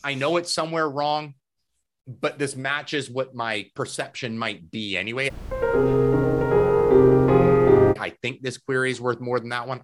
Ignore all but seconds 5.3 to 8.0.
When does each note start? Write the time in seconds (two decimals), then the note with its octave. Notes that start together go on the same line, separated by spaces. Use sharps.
5.51 C5
5.62 A#4
5.74 C3 G#4
6.12 D#3 A#4
6.41 A#4
6.51 F2 G#4
6.91 C3 G4
7.28 F3 G#4
7.67 G#2 G4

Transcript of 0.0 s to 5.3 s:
I know it's somewhere wrong, but this matches what my perception might be anyway.